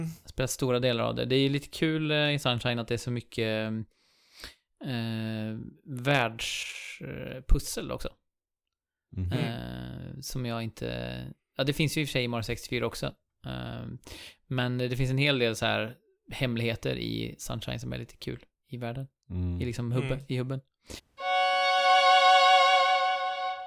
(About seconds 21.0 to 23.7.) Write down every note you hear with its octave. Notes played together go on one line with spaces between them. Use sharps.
C#5 F#5